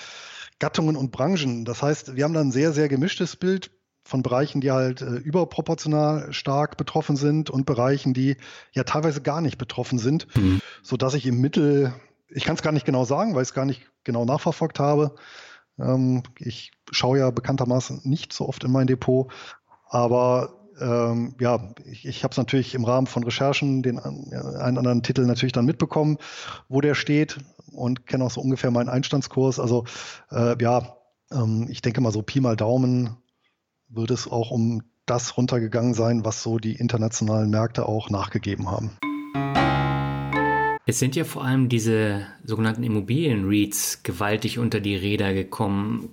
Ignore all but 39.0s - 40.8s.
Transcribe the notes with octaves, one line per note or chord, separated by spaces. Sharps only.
D4
C#3
C#2 E4 C#5 E5 G5 C6
D4 A4 C5